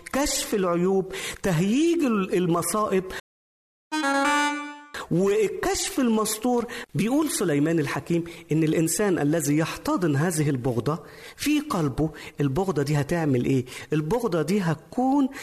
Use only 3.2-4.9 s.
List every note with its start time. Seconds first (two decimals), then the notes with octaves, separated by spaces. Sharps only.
3.92 D#4
4.03 C#4
4.14 C#4
4.24 D4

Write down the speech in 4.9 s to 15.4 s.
والكشف المستور. بيقول سليمان الحكيم إن الإنسان الذي يحتضن هذه البغضة في قلبه البغضة دي هتعمل إيه؟ البغضة دي هتكون